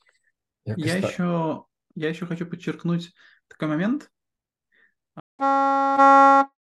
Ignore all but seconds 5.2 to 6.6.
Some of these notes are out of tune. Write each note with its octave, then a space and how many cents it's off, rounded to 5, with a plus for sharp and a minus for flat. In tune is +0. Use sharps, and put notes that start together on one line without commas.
C#4 -20
C#4 -15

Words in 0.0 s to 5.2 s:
Якось я так. еще я еще хочу подчеркнуть такой момент,